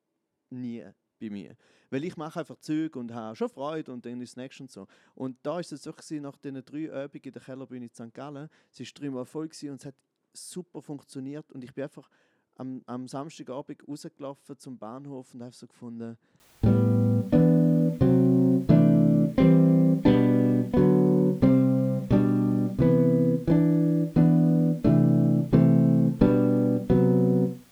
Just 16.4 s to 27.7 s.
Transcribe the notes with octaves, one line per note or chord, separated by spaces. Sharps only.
A2 G3 B3
E3 B3 D4
C3 F#3 C4
C3 E3 A3 D4
E3 G3 C4
B2 G3 B3 D4
D3 F#3 B3
C3 G3 C4
B2 G3 D4
C3 E3 B3
E3 B3 D4
E3 B3 D4
C3 E3 A3 D4
C3 E3 A3 C4
B2 G3 B3 D4
C3 F#3 B3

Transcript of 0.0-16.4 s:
nie bei mir. Weil ich mache einfach Zeug und habe schon Freude und dann ist das nächste und so. Und da ist es so gewesen, nach diesen drei Übungen in der Kellerbühne in St. Gallen, es war dreimal voll und es hat super funktioniert und ich bin einfach am, am Samstagabend rausgelaufen zum Bahnhof und habe so gefunden,